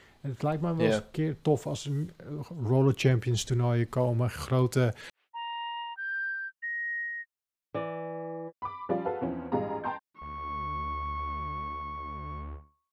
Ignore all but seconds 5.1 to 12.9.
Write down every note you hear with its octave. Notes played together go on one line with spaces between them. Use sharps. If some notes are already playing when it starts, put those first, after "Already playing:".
A#5
G6
A#6
E3 D5
B5 D6
F3 G3 C#4 F4 D5
F#4 G#4 A4 B4 F5
E2 F3 C4 C#4 E4
A1 G#2 G3 F4 G#4 A#5
G5 A5 A#5 C6 G6
D2 C#6